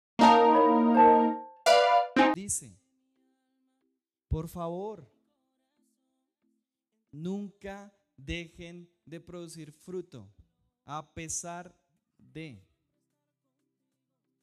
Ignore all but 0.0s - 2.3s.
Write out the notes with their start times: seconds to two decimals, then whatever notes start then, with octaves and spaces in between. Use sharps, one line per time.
0.19 A#3 C#4 D#4 A#4 A5
0.53 E4 C#5 B5
0.94 C5 A5
1.66 B4 D5 E5 F5
2.16 C4 D#4 C5 G#5